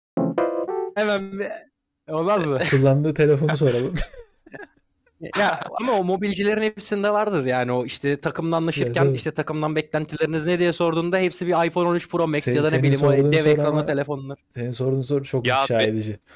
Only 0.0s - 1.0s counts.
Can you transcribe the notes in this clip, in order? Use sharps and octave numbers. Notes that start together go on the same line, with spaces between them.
C#3 E3 F3 A3 C4 C#4
E4 F4 B4 C5 D5 D#5
F#4 G4 A4